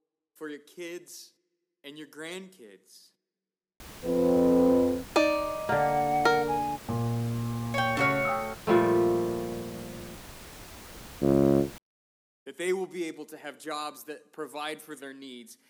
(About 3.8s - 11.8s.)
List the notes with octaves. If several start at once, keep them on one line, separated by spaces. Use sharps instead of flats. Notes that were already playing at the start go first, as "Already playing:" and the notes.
F2 C4 B4
D#4 D5
D3 A#3 F#5
A#4
G#5
A#2
C#5 G5
C#3 A3 F#4 C#5 F6
G5 D#6 E6
A#2 F3 G3 A3
C#2